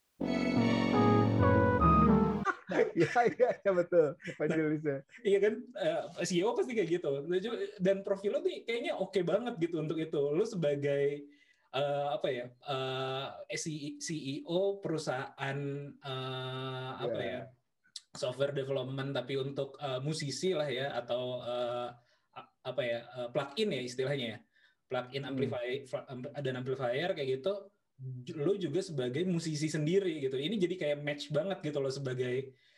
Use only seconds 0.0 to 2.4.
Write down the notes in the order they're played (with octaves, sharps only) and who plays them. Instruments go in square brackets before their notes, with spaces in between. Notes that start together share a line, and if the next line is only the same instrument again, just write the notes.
[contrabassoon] F#1 [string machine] B3 E5 C#7
[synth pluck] A#2 A#3 [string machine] D5 A#5 C#6
[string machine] A2 [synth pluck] B3 [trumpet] G#4
[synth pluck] F#2 C#5 [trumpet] B4
[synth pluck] D2 E3 [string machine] D#3 G#3 A#3 [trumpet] D#6
[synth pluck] G3 A3 [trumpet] A4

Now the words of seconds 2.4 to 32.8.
Nah, ya, ya, ya betul evangelisnya. Nah, iya kan uh, eh, CEO pasti kayak gitu. Dan profil lo tuh kayaknya oke okay banget gitu untuk itu. Lo sebagai uh, apa ya uh, CEO perusahaan uh, apa ya. ya software development tapi untuk uh, musisi lah ya atau uh, apa ya uh, plugin ya istilahnya ya plug-in amplifier hmm. dan amplifier kayak gitu lo juga sebagai musisi sendiri gitu ini jadi kayak match banget gitu lo sebagai